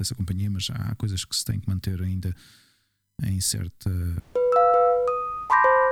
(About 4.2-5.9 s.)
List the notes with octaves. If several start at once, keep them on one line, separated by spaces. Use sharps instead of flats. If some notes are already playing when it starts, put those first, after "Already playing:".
B4
F5 E6
B4
D#6
A5 B5 C6 D6 G6 A#6
C5